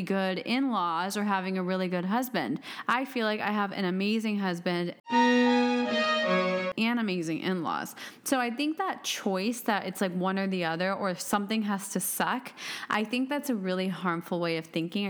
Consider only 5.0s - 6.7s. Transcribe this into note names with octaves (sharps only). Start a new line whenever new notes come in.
B3 A#5
G#5
A#3 D#5
F#3 C#5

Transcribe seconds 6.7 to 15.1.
and amazing in laws. So I think that choice that it's like one or the other or something has to suck, I think that's a really harmful way of thinking.